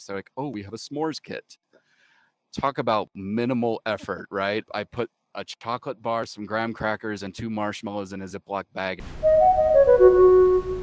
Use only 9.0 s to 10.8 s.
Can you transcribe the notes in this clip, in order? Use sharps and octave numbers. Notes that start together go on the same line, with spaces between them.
D#5
F#5
D#5
C#5
B4
F#4
F#4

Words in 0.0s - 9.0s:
They're like, oh, we have a s'mores kit. Talk about minimal effort, right? I put a chocolate bar, some graham crackers, and two marshmallows in a Ziploc bag,